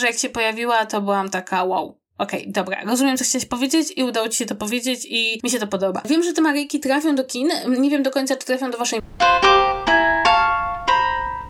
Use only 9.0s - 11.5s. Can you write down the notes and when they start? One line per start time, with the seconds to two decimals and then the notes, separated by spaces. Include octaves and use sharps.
9.20 F4 B4 C5
9.42 G4 A#4 C5 D6
9.87 E4 G#5 A#5
10.25 F5 A5 C#6
10.87 C5 A#5 B5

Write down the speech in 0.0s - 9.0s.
że jak się pojawiła, to byłam taka wow, Okej, okay, dobra, rozumiem, co chciałeś powiedzieć i udało ci się to powiedzieć i mi się to podoba. Wiem, że te Maryjki trafią do kin, nie wiem do końca, czy trafią do waszej